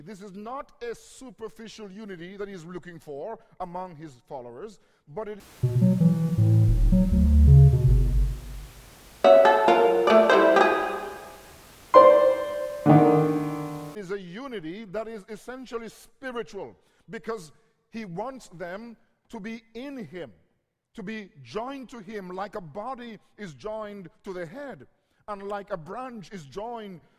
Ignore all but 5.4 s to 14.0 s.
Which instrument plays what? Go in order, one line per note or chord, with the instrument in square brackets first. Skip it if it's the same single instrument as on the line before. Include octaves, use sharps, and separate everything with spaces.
[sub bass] B2
F#3
E3
A2
E1
F#3
D2
C#3
B2
G1
[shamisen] C#4 E5 F#5
A4
F#3 F4 A#4
A3 D5
G3 E4 C5
G4 G#4
[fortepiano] C5 D5 C6
D3 D#3